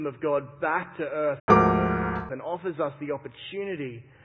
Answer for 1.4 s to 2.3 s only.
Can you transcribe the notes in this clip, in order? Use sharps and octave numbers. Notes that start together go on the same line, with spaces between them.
D2 G#2 F3 A#4 D6